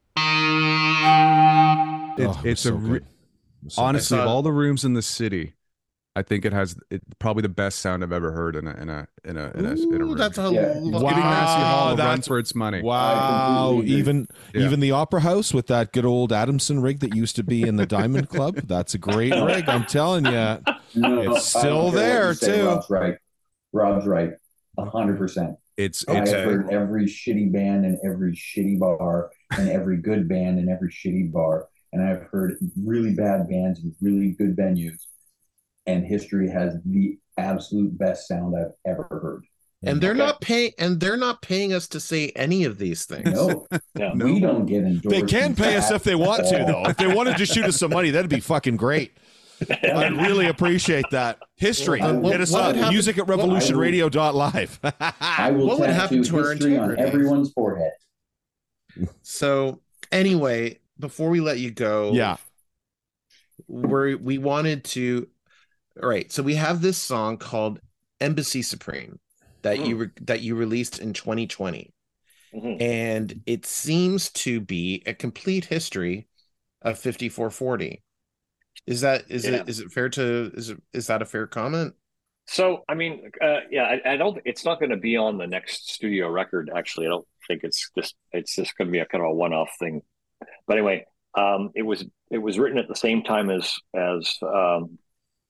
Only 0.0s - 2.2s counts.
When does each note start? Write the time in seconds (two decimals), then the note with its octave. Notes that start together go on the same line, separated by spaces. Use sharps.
0.17 D#3
1.04 G5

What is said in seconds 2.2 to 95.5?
It's- oh, it was it's a so re- good. It so honestly of all the rooms in the city. I think it has it, probably the best sound I've ever heard in a in a in a in a, in a Ooh, room. that's a Yeah. lo- Wow, Giving Massey Hall a run that's- for its money. Wow! I completely agree. Even Yeah. even the Opera House with that good old Adamson rig that used to be in the Diamond Club. That's a great rig. I'm telling you. no, It's still there, you say, too. Rob's right. Rob's right. A hundred percent. It's I've it's heard every shitty band in every shitty bar and every good band in every shitty bar. And I've heard really bad bands in really good venues. And history has the absolute best sound I've ever heard. and they're Okay. not paying and they're not paying us to say any of these things. No, Yeah. we don't get endorsed. They can pay us if they want to, though. If they wanted to shoot us some money, that'd be fucking great. I'd really appreciate that. History. Well, Hit us what up. would happen- Music at what- revolutionradio.live. I will What would happen tattoo to our history on everyone's forehead. So anyway, before we let you go, yeah. we we wanted to. All right, so we have this song called "Embassy Supreme" that you re- that you released in 2020, Mhm. and it seems to be a complete history of 54-40. Is that is Yeah. it is it fair to is it is that a fair comment? So, I mean, uh, yeah, I, I don't. It's not going to be on the next studio record. Actually, I don't think it's just. It's just going to be a kind of a one-off thing. But anyway, um, it was it was written at the same time as as um,